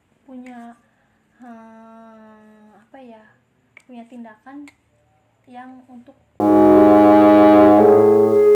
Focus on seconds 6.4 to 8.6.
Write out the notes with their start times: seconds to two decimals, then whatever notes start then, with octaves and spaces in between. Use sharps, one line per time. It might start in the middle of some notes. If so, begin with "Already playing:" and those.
Already playing: G#2 F#4
6.75 G4
7.77 A2 G#4
8.30 G#4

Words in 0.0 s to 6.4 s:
punya hmm, apa ya punya tindakan yang untuk